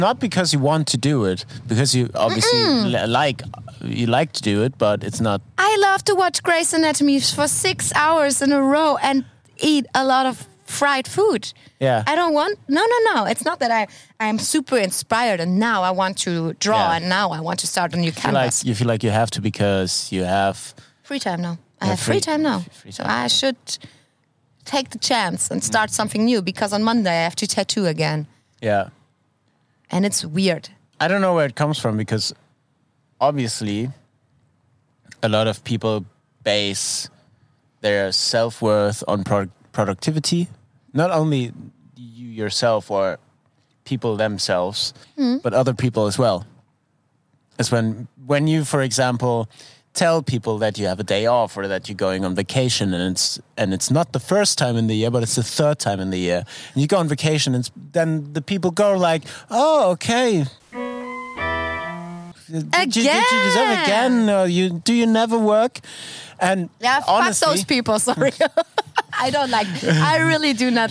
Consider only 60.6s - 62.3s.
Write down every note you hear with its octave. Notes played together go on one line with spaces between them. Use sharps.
B3 C#5
C6
E2 E5 G5 B5 D6 A6
F3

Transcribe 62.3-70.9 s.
Did you, did you deserve Again. again? Or you do you never work? And Yeah, honestly, fuck those people. Sorry, I don't like. I really do not